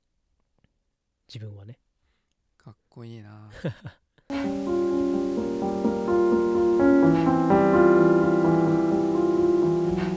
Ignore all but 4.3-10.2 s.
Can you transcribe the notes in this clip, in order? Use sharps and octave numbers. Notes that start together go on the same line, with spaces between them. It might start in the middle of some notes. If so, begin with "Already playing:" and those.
Already playing: C#4
G3
F4
C#4
G3
A#3
G3
A#3
F4
A#3
F4
C#4
E3
C4
G3
F4
E3
F4
E3
E3
G3
F4
F4
E3
F#3